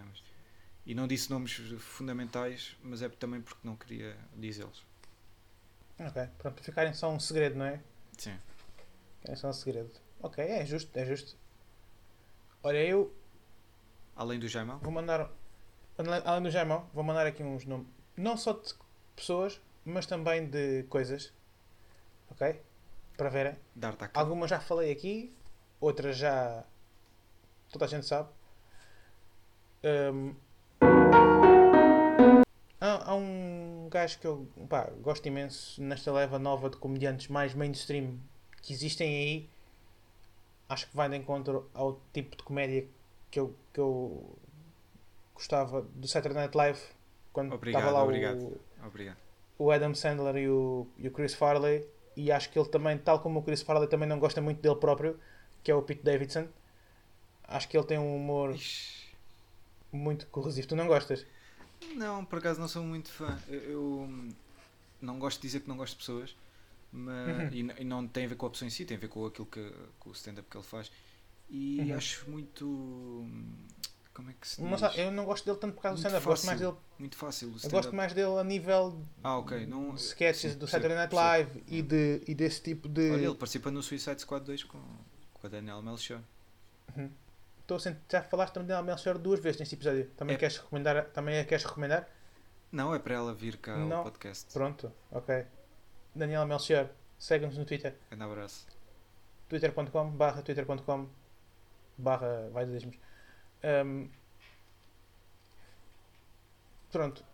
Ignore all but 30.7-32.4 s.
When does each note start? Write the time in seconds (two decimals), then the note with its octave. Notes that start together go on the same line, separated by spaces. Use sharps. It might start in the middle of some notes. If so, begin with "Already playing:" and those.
30.82 D#2 D#3 F#3 B4
31.12 A#4
31.43 F#4
31.73 D#4
32.19 B3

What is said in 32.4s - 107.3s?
há, há um gajo que eu pá, gosto imenso nesta leva nova de comediantes mais mainstream que existem aí. Acho que vai de encontro ao tipo de comédia que eu, que eu gostava do Saturday Night Live quando Obrigado, estava lá obrigado. o, Obrigado. o Adam Sandler e o, e o Chris Farley e acho que ele também, tal como o Chris Farley também não gosta muito dele próprio, que é o Pete Davidson. Acho que ele tem um humor Ixi. muito corrosivo. Tu não gostas? Não, por acaso não sou muito fã. Eu, eu não gosto de dizer que não gosto de pessoas, mas, Uhum. e, e não tem a ver com a pessoa em si, tem a ver com aquilo que com o stand-up que ele faz. E Uhum. acho muito. Como é que se diz? Mas, eu não gosto dele tanto por causa do Muito stand-up. Gosto mais dele, Muito fácil. Eu gosto mais dele a nível Ah, ok. Não, de sketches sim, do Saturday Night. Live e, de, e desse tipo de. Olha, ele participa no Suicide Squad 2 com, com a Danielle Melchior. Uhum. Estou a sentir, já falaste também da Melchior duas vezes neste episódio. Também É. queres recomendar? Também a queres recomendar? Não, é para ela vir cá Não. ao podcast. Pronto, ok. Daniela Melchior, segue-nos no Twitter. Um abraço. twitter.com barra twitter.com barra vai de um, pronto